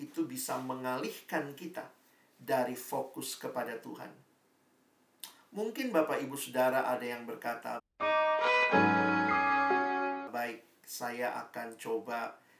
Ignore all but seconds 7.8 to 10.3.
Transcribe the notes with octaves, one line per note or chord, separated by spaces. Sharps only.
D#4 D6
B4
G#2 F#3 C#4 A4
D6 D#6 C7
F#4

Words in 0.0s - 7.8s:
itu bisa mengalihkan kita dari fokus kepada Tuhan? Mungkin Bapak Ibu Saudara ada yang berkata,